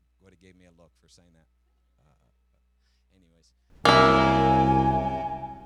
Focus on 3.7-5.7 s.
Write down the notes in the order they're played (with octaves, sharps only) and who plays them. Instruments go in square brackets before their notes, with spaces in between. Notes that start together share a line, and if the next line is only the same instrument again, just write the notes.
[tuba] C2 [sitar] F#2 [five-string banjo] A#3 E4 [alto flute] G#5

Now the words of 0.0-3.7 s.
would have gave me a look for saying that. Uh, anyways,